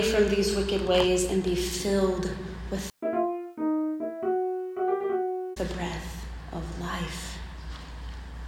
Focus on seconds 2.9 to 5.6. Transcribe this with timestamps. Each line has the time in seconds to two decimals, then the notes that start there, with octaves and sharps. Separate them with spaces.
3.02 E4
3.13 F4
3.57 D#4
4.00 E4
4.22 F#4
4.76 F#4
4.88 G4
5.00 G4
5.09 F#4